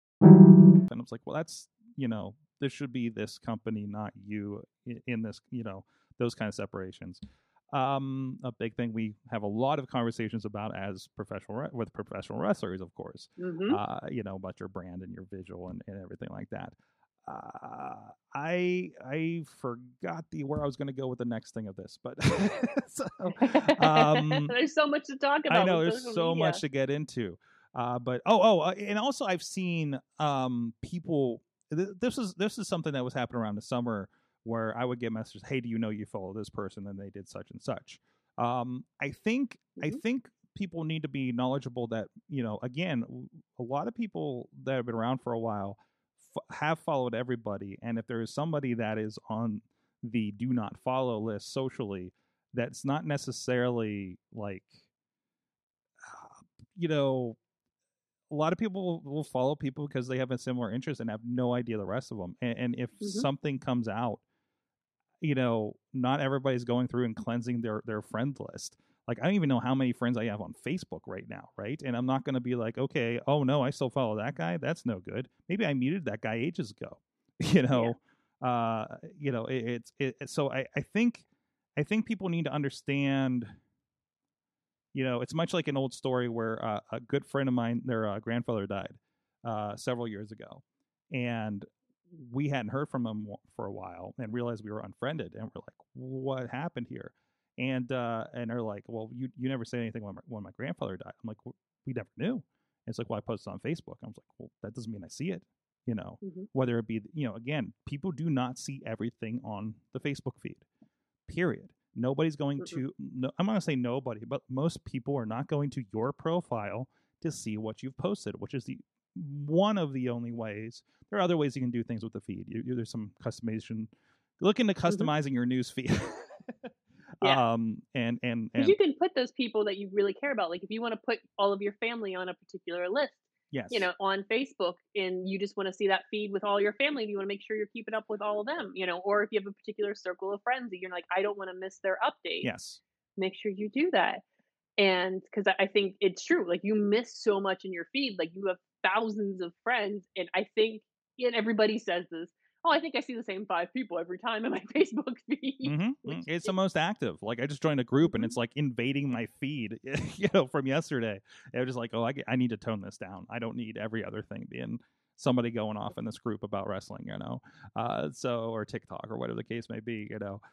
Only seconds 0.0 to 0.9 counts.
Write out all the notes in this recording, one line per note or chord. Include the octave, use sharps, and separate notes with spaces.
D#3 E3 F#3 G3 E4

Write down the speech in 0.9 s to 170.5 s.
And I was like, well, that's, you know, this should be this company, not you in, this, you know, those kind of separations. Um, a big thing we have a lot of conversations about as professional with professional wrestlers, of course. Mm-hmm. Uh, you know about your brand and your visual and, and everything like that. Uh, I I forgot the where I was going to go with the next thing of this, but so, um, there's so much to talk about. I know there's so media. much to get into. Uh, but oh oh, uh, and also I've seen um, people. Th- this is this is something that was happening around the summer where I would get messages, "Hey, do you know you follow this person and they did such and such." Um, I think mm-hmm. I think people need to be knowledgeable that you know again a lot of people that have been around for a while f- have followed everybody and if there is somebody that is on the do not follow list socially that's not necessarily like you know a lot of people will follow people because they have a similar interest and have no idea the rest of them. And, and if Mhm. something comes out, you know, not everybody's going through and cleansing their their friend list. Like I don't even know how many friends I have on Facebook right now, right? And I'm not going to be like, okay, oh no, I still follow that guy. That's no good. Maybe I muted that guy ages ago. You know, uh, you know, it, it's it. So I I think I think people need to understand. You know, it's much like an old story where uh, a good friend of mine, their uh, grandfather died uh, several years ago, and we hadn't heard from him for a while, and realized we were unfriended, and we're like, "What happened here?" And uh, and they're like, "Well, you you never said anything when my, when my grandfather died." I'm like, "We never knew." And it's like, "Well, I posted on Facebook." I was like, "Well, that doesn't mean I see it." You know, Mhm. whether it be you know, again, people do not see everything on the Facebook feed. Period. Nobody's going Mhm. to. No, I'm not gonna say nobody, but most people are not going to your profile to see what you've posted, which is the one of the only ways. There are other ways you can do things with the feed. You, you- there's some customization. Look into customizing your news feed. Yeah. Um and and and you can put those people that you really care about. Like if you want to put all of your family on a particular list, yes, you know, on Facebook, and you just want to see that feed with all your family, and you want to make sure you're keeping up with all of them, you know, or if you have a particular circle of friends that you're like, I don't want to miss their update. yes, make sure you do that. And because I I think it's true, like you miss so much in your feed, like you have thousands of friends, and I think, and everybody says this. Oh, I think I see the same five people every time in my Facebook feed. hmm Which It's the most active. Like I just joined a group and it's like invading my feed, you know, from yesterday. And I was just like, oh, I, I need to tone this down. I don't need every other thing being somebody going off in this group about wrestling, you know. Uh, so or TikTok or whatever the case may be, you know.